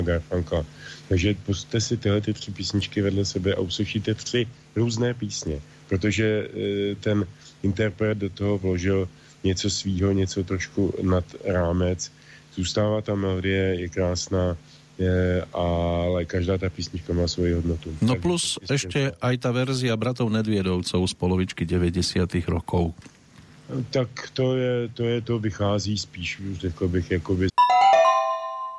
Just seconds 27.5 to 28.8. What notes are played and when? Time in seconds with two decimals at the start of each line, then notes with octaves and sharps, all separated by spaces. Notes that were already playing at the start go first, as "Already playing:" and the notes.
27.58 B5
27.70 F#5
27.81 G5
27.93 E5
28.05 C6